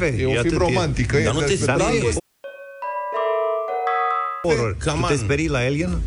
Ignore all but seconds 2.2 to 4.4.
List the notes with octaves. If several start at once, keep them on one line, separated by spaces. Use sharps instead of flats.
C#5
D5 B5
A4 A#4 E5 B5 C6 D6
A#4 C#5 F#5
C#6 D#6 E6 G#6 B6
C6 E6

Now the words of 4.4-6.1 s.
horror. Come Tu te on. sperii la Alien?